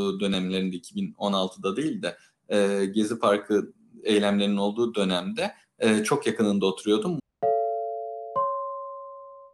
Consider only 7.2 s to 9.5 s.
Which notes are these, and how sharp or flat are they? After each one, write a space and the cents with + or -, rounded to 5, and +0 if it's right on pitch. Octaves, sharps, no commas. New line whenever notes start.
A4 +0 C#5 +30 F5 -25
C#5 +0 C6 +0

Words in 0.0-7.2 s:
dönemlerinde 2016'da değil de e, Gezi Parkı eylemlerinin olduğu dönemde e, çok yakınında oturuyordum.